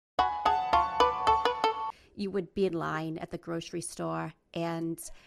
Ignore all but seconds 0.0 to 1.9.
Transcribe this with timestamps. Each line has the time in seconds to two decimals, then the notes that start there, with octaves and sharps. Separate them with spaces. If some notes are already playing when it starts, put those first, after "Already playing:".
0.19 F#4 G#5 B5
0.45 G#4 F#5 A5
0.73 F4 A5 C#6
1.00 B4 B5 D6
1.27 A4 A5 C#6
1.45 B4
1.64 A4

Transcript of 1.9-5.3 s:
you would be in line at the grocery store and